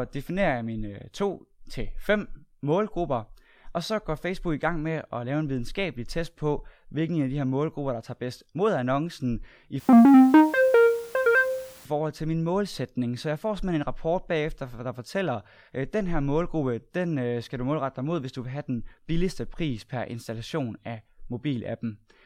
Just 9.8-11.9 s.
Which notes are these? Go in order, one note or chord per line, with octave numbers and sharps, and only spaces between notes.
C4
A#3
C#4
C4
D#4
C5
A#4
C5
A#4
C5